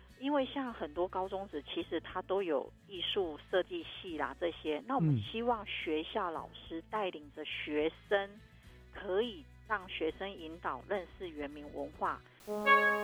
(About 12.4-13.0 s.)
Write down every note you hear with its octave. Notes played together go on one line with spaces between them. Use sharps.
G#3
C#5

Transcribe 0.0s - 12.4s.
因为像很多高中职，其实它都有艺术设计系啦这些，那我们希望学校老师带领着学生可以。让学生引导认识原民文化，